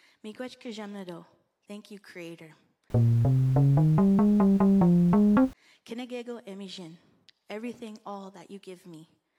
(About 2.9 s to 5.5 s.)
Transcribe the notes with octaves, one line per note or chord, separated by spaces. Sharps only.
A#2
C3
C#3
D#3
G3
G#3
G3
G3
F3
G#3
C4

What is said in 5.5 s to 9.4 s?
Kinegego emijin. Everything, all that you give me.